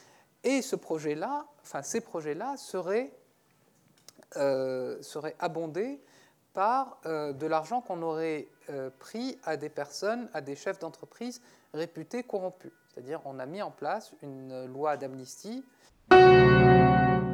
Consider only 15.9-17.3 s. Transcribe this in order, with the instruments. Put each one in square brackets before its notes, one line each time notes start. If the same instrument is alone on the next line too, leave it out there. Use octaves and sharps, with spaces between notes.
[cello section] D2 C3 F#3 [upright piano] F#4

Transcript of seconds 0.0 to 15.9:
Et ce projet-là, enfin ces projets-là seraient, euh, seraient abondés par euh, de l'argent qu'on aurait euh, pris à des personnes, à des chefs d'entreprise réputés corrompus. C'est-à-dire on a mis en place une loi d'amnistie